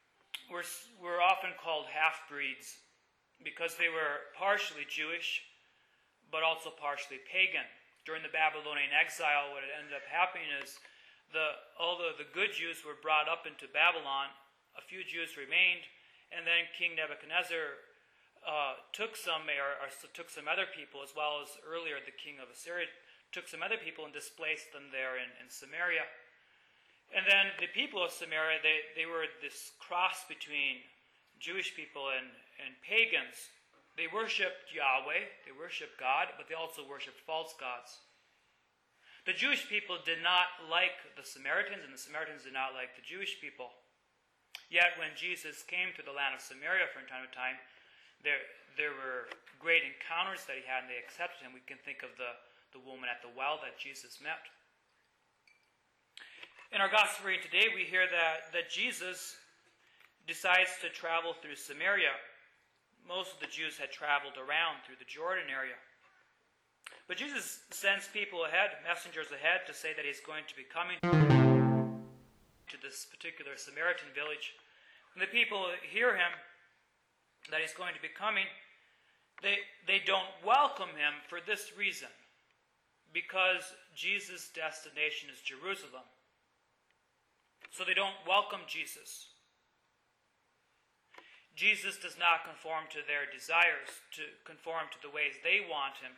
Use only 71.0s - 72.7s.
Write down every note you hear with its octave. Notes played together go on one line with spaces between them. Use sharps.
F3
D#3
D3
A2 C3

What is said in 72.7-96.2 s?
to this particular Samaritan village. When the people hear him, that he's going to be coming, they, they don't welcome him for this reason because Jesus' destination is Jerusalem. So they don't welcome Jesus. Jesus does not conform to their desires, to conform to the ways they want him